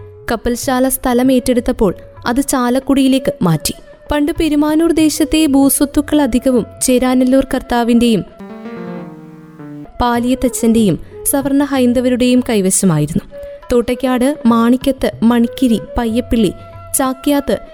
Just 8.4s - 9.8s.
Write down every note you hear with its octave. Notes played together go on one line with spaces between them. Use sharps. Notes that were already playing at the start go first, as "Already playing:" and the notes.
Already playing: G3
A3
A#3
F3
F3
D#3
D3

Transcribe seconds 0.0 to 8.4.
കപ്പൽശാല സ്ഥലം ഏറ്റെടുത്തപ്പോൾ അത് ചാലക്കുടിയിലേക്ക് മാറ്റി. പണ്ട് പെരുമാനൂർ ദേശത്തെ ഭൂസ്വത്തുക്കൾ അധികവും ചേരാനല്ലൂർ കർത്താവിന്റെയും